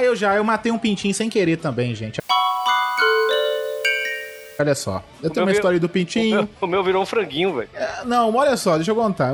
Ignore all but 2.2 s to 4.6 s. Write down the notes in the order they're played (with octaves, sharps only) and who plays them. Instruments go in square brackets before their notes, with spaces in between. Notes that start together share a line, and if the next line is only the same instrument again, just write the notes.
[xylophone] F#5 B5 C#6 E6
B5 D6 D#6 F#6 C7
A4 C6 F6 F#6 C#7
C5 D5 F#7
G6 C#7 D7 F7 F#7
A#6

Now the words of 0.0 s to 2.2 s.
Ah, eu já, eu matei um pintinho sem querer também, gente.